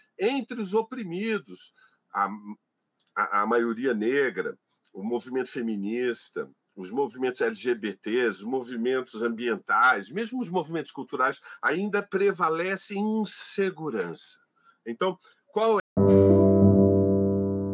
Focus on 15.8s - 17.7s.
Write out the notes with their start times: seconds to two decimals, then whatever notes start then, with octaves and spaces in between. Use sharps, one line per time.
15.97 G2
16.29 E4
16.62 G2